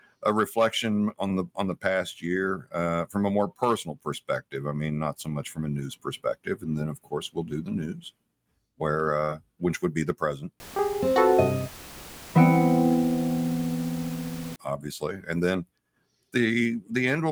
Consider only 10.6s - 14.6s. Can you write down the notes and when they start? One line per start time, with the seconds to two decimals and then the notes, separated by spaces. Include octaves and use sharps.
10.76 G4 G#4
11.02 C4
11.16 F4 F#4 A4 B4
11.39 G2 C3 D#5
12.35 E3 B3 C4 G5 C#7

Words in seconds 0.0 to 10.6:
a reflection on the on the past year uh, from a more personal perspective. I mean, not so much from a news perspective, and then of course we'll do the news, where uh, which would be the present,